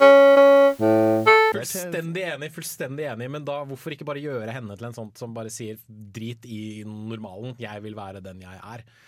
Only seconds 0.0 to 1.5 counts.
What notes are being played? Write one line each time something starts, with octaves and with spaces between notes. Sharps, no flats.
C#4
C#4
A2
A4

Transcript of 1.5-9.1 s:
fullstendig enig, fullstendig enig, men da hvorfor ikke bare gjøre henne til en sånn som bare sier drit i normalen, jeg vil være den jeg er.